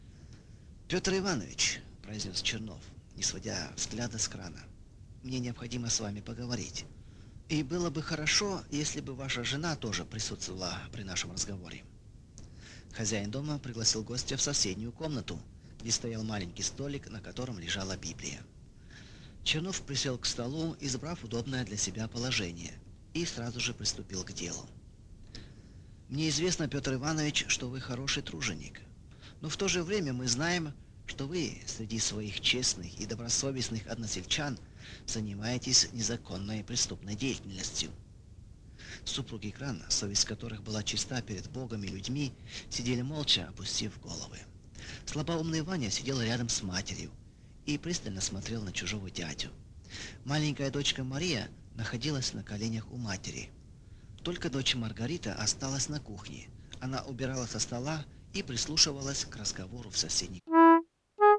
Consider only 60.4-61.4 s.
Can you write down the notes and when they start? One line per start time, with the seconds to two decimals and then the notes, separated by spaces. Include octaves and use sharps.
60.50 E4
61.21 G#4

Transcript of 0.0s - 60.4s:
Петр Иванович, произнес Чернов, не сводя взгляда с крана. Мне необходимо с вами поговорить. И было бы хорошо, если бы ваша жена тоже присутствовала при нашем разговоре. Хозяин дома пригласил гостя в соседнюю комнату, где стоял маленький столик, на котором лежала Библия. Чернов присел к столу, избрав удобное для себя положение, и сразу же приступил к делу. Мне известно, Петр Иванович, что вы хороший труженик. Но в то же время мы знаем, что вы среди своих честных и добросовестных односельчан занимаетесь незаконной преступной деятельностью. Супруги Кран, совесть которых была чиста перед Богом и людьми, сидели молча, опустив головы. Слабоумный Ваня сидел рядом с матерью и пристально смотрел на чужого дядю. Маленькая дочка Мария находилась на коленях у матери– только дочь Маргарита осталась на кухне. Она убирала со стола и прислушивалась к разговору в соседней